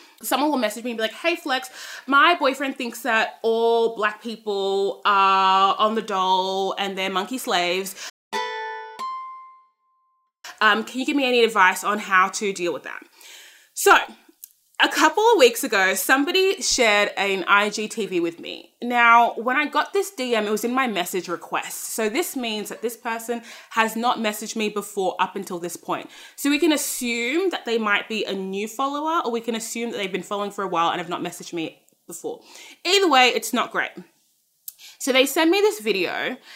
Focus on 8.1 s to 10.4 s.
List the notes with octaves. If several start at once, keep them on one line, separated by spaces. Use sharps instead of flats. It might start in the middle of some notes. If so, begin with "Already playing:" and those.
A4 B4 A5 B5
C6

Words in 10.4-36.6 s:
Um, can you give me any advice on how to deal with that?" So a couple of weeks ago, somebody shared an IGTV with me. Now, when I got this DM, it was in my message request. So this means that this person has not messaged me before up until this point. So we can assume that they might be a new follower, or we can assume that they've been following for a while and have not messaged me before. Either way, it's not great. So they send me this video,